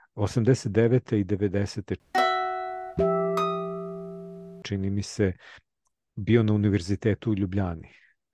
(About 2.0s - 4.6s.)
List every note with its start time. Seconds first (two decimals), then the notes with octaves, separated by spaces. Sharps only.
2.15 F#4 E5
2.97 F3 G4 E5
3.37 D#6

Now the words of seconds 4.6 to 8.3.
čini mi se, bio na univerzitetu u Ljubljani